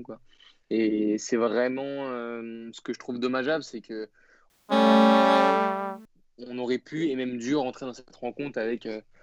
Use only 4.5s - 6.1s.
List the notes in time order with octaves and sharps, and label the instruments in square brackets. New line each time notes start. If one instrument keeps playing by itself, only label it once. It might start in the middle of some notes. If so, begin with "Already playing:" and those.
[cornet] G3 [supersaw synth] A3 [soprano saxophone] C#4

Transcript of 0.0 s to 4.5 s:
Quoi. Et c'est vraiment ce que je trouve dommageable, c'est que